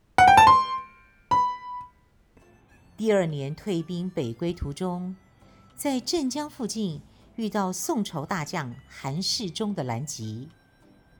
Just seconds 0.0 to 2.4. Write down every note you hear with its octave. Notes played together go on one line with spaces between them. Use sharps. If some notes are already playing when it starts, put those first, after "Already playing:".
F#5
G5
A5
C6
B5